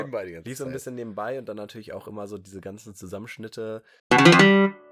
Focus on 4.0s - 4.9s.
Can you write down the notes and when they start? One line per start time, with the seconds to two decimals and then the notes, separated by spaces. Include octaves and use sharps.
4.11 B2
4.18 C#3
4.25 F3
4.32 F2
4.39 G3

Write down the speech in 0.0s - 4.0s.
nebenbei die ganze Lief so ein bisschen nebenbei und dann natürlich auch immer so diese ganzen Zusammenschnitte